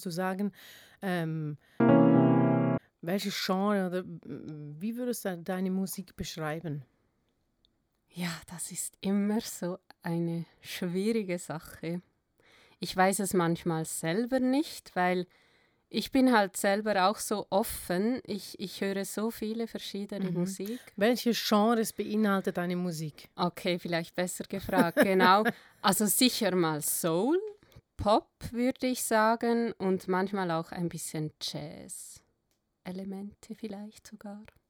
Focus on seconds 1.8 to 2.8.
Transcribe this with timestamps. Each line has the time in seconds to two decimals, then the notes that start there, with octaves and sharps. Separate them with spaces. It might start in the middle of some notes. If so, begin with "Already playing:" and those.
Already playing: C3 A#3 E4
1.89 E3 C#4
2.15 C3